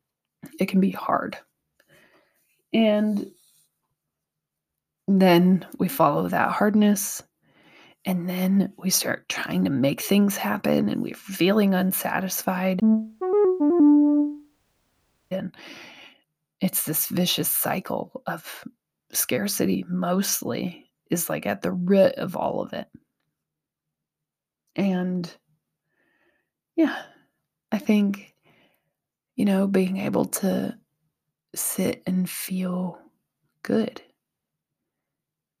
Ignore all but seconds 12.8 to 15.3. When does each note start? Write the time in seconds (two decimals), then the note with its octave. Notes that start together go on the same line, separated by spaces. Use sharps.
12.82 A3
13.21 F#4
13.33 G#4
13.44 F#4
13.60 D4
13.70 F4
13.80 D4